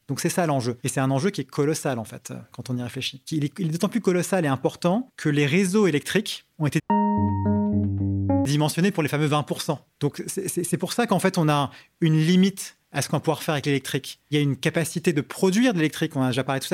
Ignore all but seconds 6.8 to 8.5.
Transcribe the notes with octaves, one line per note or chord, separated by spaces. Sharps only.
G#3 A#5
G2
G#3
G2
G2
C#4